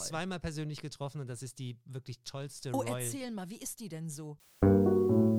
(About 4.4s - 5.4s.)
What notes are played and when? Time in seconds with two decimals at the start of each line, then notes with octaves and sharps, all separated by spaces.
4.62 G2 A#3
4.86 F#4
5.09 A2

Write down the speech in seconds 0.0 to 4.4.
zweimal persönlich getroffen und das ist die wirklich tollste Oh, Royal. erzähl mal, wie ist die denn so?